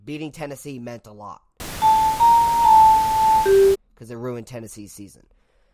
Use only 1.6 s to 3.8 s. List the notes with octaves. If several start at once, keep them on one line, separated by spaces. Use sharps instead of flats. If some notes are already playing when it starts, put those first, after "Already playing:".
A5
A#5
A#5
A5
G4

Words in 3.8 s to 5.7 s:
because it ruined Tennessee's season.